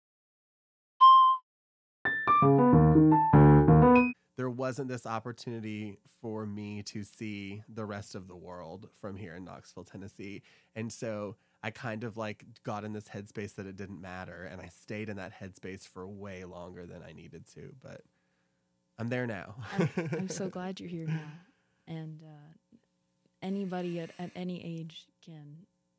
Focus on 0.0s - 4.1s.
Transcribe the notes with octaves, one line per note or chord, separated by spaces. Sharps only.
C6
A6
D6
C#3
B3
D#2
D#3
A5
D2
D#2
B3
D#7